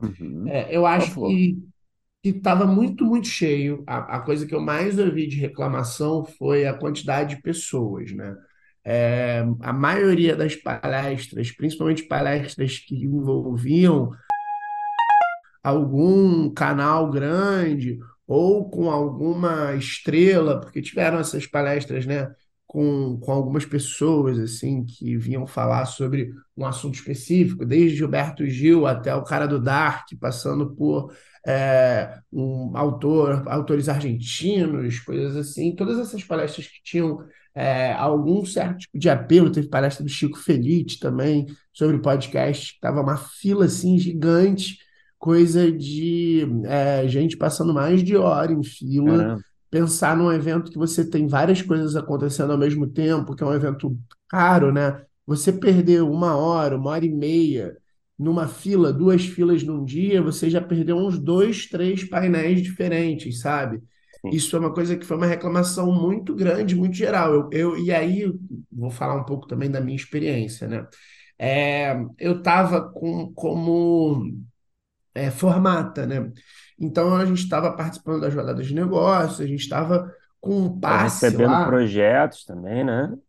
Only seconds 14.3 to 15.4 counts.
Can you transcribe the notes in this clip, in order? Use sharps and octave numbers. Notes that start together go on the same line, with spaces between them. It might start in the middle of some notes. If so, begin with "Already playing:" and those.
Already playing: G#5
A#5
G#5
F5